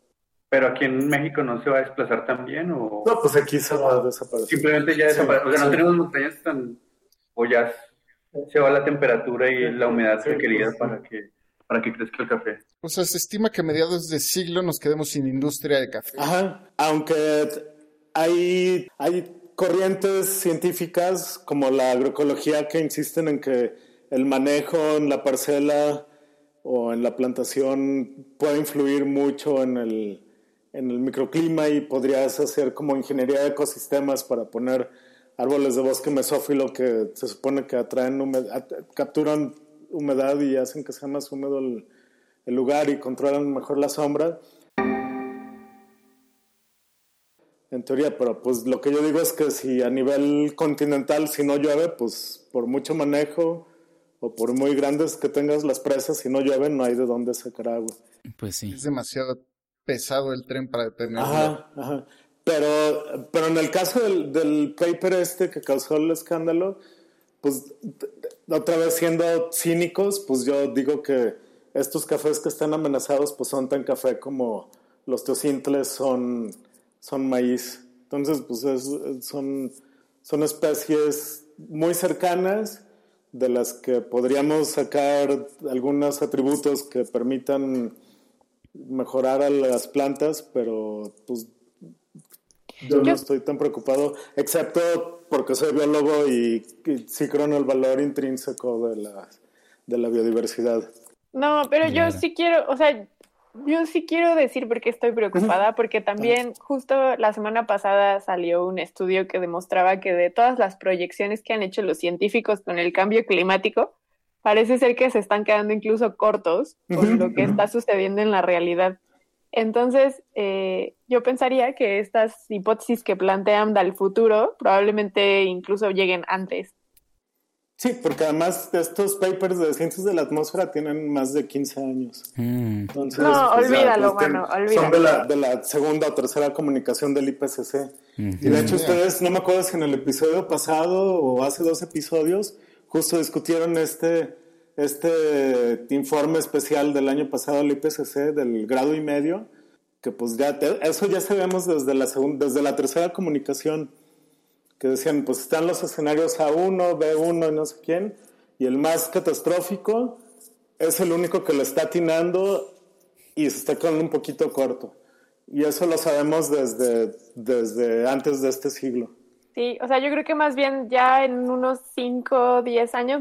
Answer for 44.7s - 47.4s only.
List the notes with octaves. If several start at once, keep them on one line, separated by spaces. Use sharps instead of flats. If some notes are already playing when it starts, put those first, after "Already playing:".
A3 C4 G4 G5 A#6